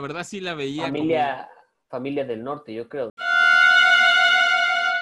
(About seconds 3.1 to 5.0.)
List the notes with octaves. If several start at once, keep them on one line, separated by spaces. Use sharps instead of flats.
F5 F#5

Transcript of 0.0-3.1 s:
verdad sí la veía como- Familia, familia del norte, yo creo,